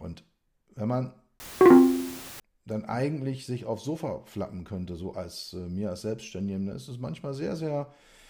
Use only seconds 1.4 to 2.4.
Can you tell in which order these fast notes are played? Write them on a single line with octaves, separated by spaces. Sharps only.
F#4 F4 C4